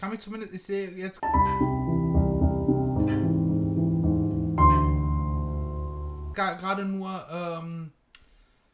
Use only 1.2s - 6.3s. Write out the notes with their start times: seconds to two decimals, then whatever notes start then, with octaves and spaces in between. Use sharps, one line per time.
1.23 A5
1.34 C2 B5
1.60 C3
1.87 E3
2.14 C2
2.41 C2
2.68 C3
2.96 G#2
3.23 E3
3.49 G#2
3.77 E3
4.03 G#2
4.31 E3
4.58 D2 C6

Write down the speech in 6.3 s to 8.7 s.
gerade nur ähm,